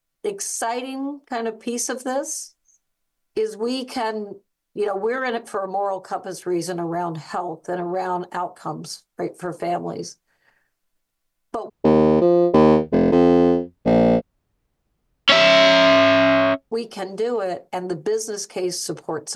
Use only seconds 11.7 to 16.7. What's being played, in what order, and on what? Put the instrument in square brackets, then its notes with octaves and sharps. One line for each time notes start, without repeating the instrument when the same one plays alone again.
[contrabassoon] D#2
F3
D#2
F1
F2
A#1
[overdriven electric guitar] C#4 E5